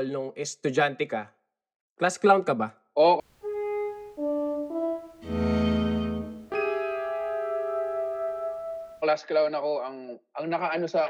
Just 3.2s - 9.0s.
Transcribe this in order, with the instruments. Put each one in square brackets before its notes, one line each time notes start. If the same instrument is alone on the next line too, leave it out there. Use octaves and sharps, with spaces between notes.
[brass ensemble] G#4
[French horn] D4
E4
[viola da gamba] E2 A3 D#4
[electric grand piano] G4 G#4 D#7 [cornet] E5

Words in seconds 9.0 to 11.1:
class clown ako. Ang ang nakaano sa